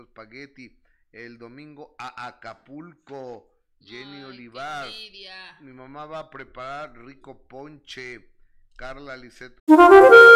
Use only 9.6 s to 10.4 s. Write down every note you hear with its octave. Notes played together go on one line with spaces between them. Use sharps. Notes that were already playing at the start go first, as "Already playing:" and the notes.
D#4
F4
G4
C5
A#4